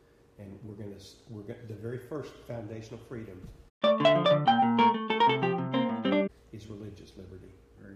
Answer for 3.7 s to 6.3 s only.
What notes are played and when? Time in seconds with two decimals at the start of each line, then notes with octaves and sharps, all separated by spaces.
3.84 A3 D5
4.00 D3 E5
4.15 F3
4.26 D5
4.31 D3
4.47 A#2 G5
4.62 A#2
4.79 A3 A#4
4.94 A3
5.10 A3 A4
5.20 A#4
5.27 C3 A4
5.42 F3 G4
5.58 C3
5.74 A#3 C4
5.89 A2
6.05 G3 C4
6.12 D4